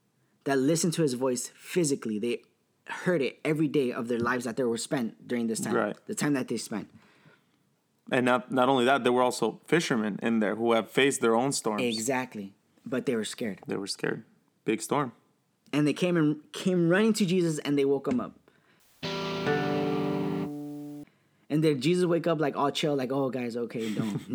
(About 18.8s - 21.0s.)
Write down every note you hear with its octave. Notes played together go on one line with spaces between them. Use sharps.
E2 G3
D3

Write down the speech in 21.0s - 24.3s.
And then Jesus wake up like all chill, like, oh guys, okay, don't.